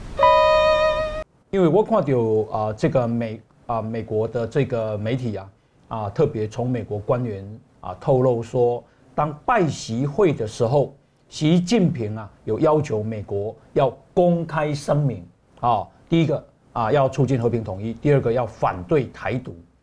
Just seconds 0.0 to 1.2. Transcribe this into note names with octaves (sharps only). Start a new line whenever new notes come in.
C#5 D#5 B5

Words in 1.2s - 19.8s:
因为我看到啊这个美啊美国的这个媒体啊啊特别从美国官员啊透露说，当拜习会的时候。习近平啊，有要求美国要公开声明啊，第一个啊要促进和平统一，第二个要反对台独。